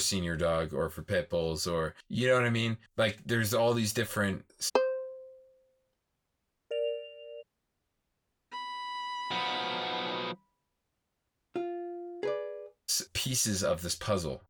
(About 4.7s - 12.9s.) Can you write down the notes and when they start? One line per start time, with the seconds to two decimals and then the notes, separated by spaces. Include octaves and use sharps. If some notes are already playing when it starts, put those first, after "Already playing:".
4.75 C5
6.71 A#4 D5 F7
8.52 B5
9.31 F3 F#3 B3 D#4
11.56 F4
12.23 G#4 B4 D5